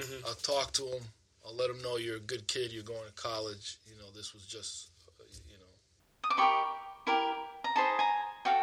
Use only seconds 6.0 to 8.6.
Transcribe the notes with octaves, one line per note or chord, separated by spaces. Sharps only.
D#6
D6
D#4 G4 A#4 B5 C#6
E4 G4 A#4
A#5
D#4 G#4 C5 D#5 A5 B5
G#5 A#5
F#4 A4 F5 G5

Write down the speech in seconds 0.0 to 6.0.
I'll talk to him. I'll let him know you're a good kid. You're going to college. You know, this was just, uh, you know,